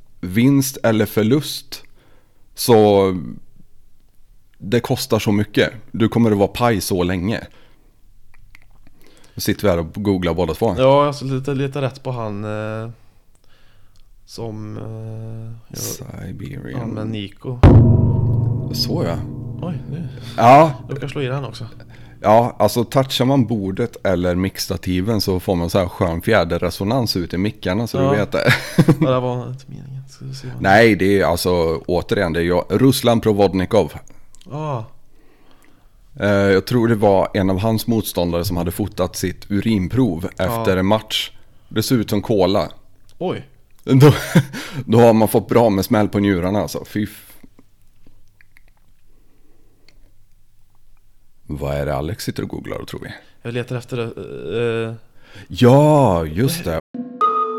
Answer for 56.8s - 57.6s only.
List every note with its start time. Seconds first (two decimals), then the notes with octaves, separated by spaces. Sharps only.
56.94 B3
57.21 A4 D#6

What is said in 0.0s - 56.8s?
vinst eller förlust så det kostar så mycket. Du kommer att vara paj så länge. Nu sitter vi här och googlar båda två. Ja, jag ska leta, leta rätt på han eh, som... Eh, ja, han med Siberian. Nico. Så ja. Oj, nu. Ja, Jag kan slå i den också. Ja, alltså touchar man bordet eller mixstativen så får man så här skön fjäderresonans ut i mickarna så Ja. du vet det. Ja, det var inte meningen. Nej, det är alltså återigen, det är jag, Ruslan Provodnikov. Ah, jag tror det var en av hans motståndare som hade fotat sitt urinprov efter en match. Det ser ut som cola. oj. Då, då har man fått bra med smäll på njurarna alltså. Fy Vad är det Alex sitter och googlar tror vi? Jag letar efter det. Eh, Ja, just det.